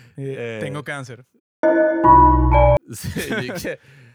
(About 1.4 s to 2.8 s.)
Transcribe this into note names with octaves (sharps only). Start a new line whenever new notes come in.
E4 C5 D#5
B1 D#4 F4 C#6
D5 G#5 A5